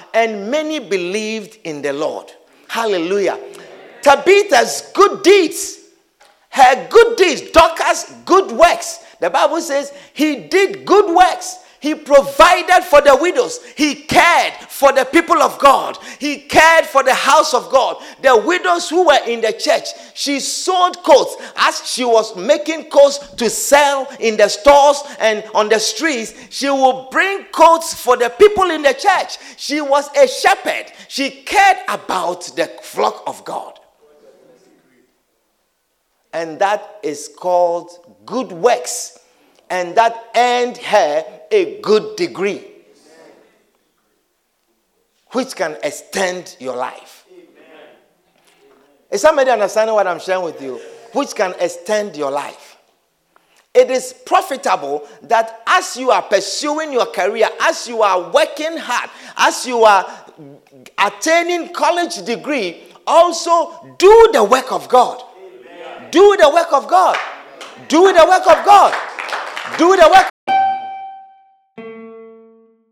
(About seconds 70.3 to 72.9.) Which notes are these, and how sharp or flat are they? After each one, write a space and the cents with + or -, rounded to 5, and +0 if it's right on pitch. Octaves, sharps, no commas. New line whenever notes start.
G5 -20
A3 +40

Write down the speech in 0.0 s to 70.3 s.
and many believed in the Lord. Hallelujah. Tabitha's good deeds, her good deeds, Dorcas' good works. The Bible says he did good works. He provided for the widows. He cared for the people of God. He cared for the house of God. The widows who were in the church, she sold coats as she was making coats to sell in the stores and on the streets. She would bring coats for the people in the church. She was a shepherd. She cared about the flock of God. And that is called good works and that earned her a good degree, which can extend your life. Is somebody understanding what I'm sharing with you? Which can extend your life. It is profitable that as you are pursuing your career, as you are working hard, as you are attaining college degree, also do the work of God. Do the work of God. Do the work of God. Do the work